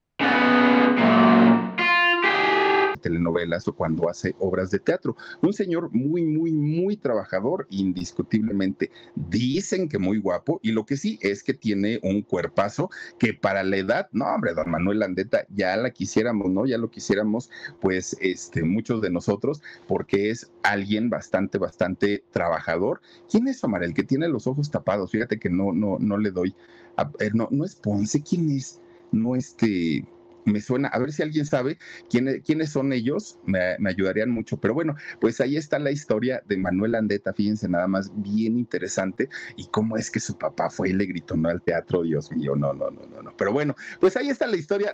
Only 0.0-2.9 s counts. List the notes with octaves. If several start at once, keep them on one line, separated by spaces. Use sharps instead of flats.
C#3 B3
F#2 A#2
F4
G4 G#4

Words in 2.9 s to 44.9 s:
telenovelas o cuando hace obras de teatro. Un señor muy, muy, muy trabajador, indiscutiblemente. Dicen que muy guapo y lo que sí es que tiene un cuerpazo que para la edad, no, hombre, don Manuel Landeta, ya la quisiéramos, ¿no? Ya lo quisiéramos, pues, este, muchos de nosotros, porque es alguien bastante, bastante trabajador. ¿Quién es Omar? El que tiene los ojos tapados. Fíjate que no, no, no le doy. A, no, no es Ponce, ¿quién No este me suena, a ver si alguien sabe quiénes, quiénes son ellos, me, ayudarían mucho. Pero bueno, pues ahí está la historia de Manuel Andeta, fíjense nada más, bien interesante, y cómo es que su papá fue y le gritó no al teatro, Dios mío, no, no, no, no, no. Pero bueno, pues ahí está la historia